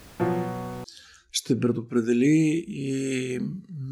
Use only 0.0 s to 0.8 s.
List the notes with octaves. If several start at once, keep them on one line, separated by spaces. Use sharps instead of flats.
B2 F3 F#3